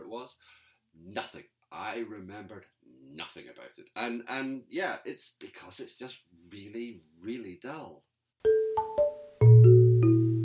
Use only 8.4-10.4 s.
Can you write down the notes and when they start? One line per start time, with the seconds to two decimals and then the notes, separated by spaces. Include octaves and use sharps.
8.45 A4
8.77 A5
8.98 D5
9.41 A#2
9.64 F#4
10.03 E4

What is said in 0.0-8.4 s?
it was, nothing. I remembered nothing about it. And and yeah, it's because it's just really, really dull.